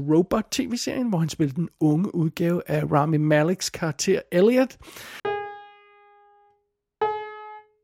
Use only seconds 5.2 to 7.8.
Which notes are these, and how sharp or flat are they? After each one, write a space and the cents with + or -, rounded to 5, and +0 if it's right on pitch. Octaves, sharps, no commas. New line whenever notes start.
G#4 -25
G#4 +40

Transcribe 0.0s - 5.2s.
Robot tv-serien, hvor han spillede den unge udgave af Rami Maleks karakter Elliot.